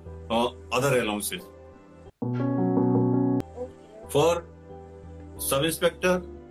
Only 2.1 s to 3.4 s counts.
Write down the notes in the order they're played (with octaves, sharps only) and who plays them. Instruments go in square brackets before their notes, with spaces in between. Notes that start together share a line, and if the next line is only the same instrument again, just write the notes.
[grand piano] B2
C#4
F#3
B2
B2
C#4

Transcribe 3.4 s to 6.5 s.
For sub inspector,